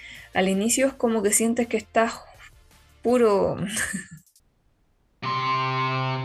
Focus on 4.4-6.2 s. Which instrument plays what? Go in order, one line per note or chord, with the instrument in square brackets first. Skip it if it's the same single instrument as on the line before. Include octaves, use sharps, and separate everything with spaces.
[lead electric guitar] C3 C6